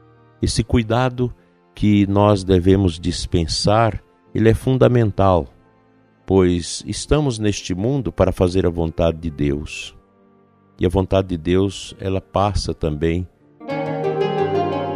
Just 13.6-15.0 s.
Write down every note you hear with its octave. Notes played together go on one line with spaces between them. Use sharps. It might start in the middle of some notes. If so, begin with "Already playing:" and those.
Already playing: A#3 D#4
D#3 C#4
D#3
C4 G4
G3 G#4
G2 G4
D#4 F4
C4 C#4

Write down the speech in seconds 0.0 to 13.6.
Esse cuidado que nós devemos dispensar, ele é fundamental, pois estamos neste mundo para fazer a vontade de Deus. E a vontade de Deus, ela passa também